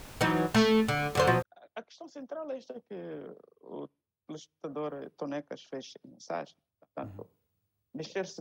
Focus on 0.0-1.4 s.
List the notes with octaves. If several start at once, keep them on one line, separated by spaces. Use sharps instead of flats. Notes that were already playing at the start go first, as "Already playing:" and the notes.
E3 F#3 D#4
A3
D3
F#2 D3 C5
B2 F3 F#3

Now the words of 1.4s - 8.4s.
a questão central é esta que o telespectador Tonecas fez em mensagem. Portanto, uhum. mexer-se